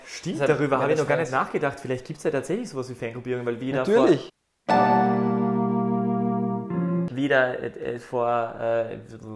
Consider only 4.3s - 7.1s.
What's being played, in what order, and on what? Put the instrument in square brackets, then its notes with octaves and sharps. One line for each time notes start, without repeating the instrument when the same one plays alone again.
[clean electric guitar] B2 G3 E4 [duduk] A#3 [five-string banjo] D5 F#5 A5
[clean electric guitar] F3 C#4